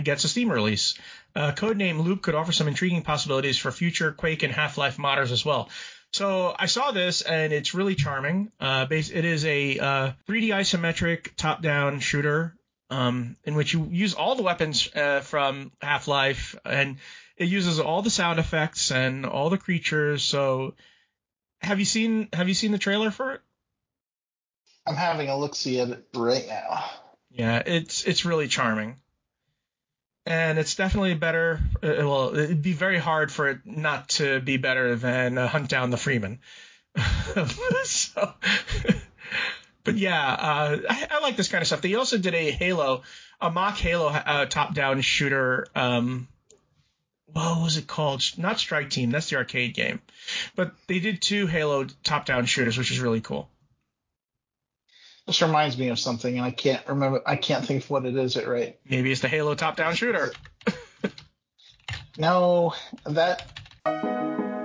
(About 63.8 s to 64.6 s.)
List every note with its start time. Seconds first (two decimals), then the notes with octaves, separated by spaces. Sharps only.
63.85 D#3 D#5 F#5
64.03 G#3 B3
64.20 D#3
64.38 G#3 B3